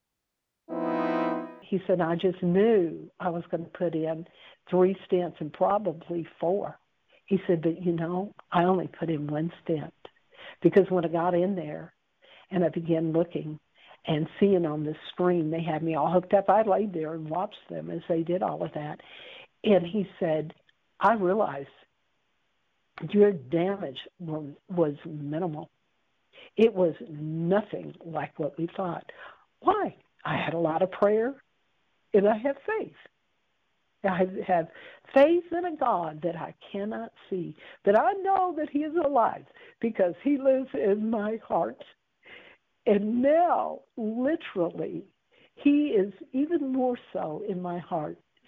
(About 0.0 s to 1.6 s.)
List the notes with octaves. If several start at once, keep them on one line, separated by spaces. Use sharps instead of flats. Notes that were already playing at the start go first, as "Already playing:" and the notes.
F3 B3 C4 D#4 E4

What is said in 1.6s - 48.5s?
He said, I just knew I was going to put in three stents and probably four. He said, but you know, I only put in one stent because when I got in there and I began looking and seeing on the screen, they had me all hooked up. I laid there and watched them as they did all of that. And he said, I realized your damage was, minimal. It was nothing like what we thought. Why? I had a lot of prayer and I have faith. I have faith in a God that I cannot see, but I know that He is alive because He lives in my heart. And now, literally, He is even more so in my heart.